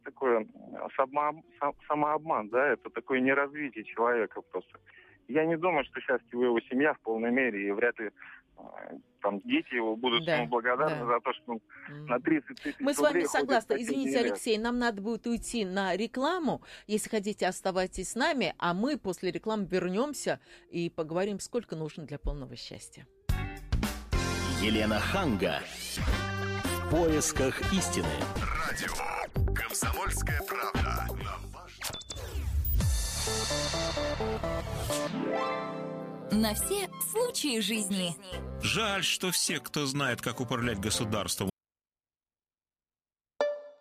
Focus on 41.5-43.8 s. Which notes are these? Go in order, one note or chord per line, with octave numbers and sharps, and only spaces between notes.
D5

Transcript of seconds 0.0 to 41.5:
такое сам- самообман, да, это такое неразвитие человека просто. Я не думаю, что счастлива его семья в полной мере, и вряд ли там дети его будут Да, ему благодарны да. за то, что он на 30 тысяч Мы с вами согласны. Извините, деревья. Алексей, нам надо будет уйти на рекламу. Если хотите, оставайтесь с нами, а мы после рекламы вернемся и поговорим, сколько нужно для полного счастья. Елена Ханга. В поисках истины. Радио «Комсомольская правда». Нам важно. На все случаи жизни. Жаль, что все, кто знает, как управлять государством,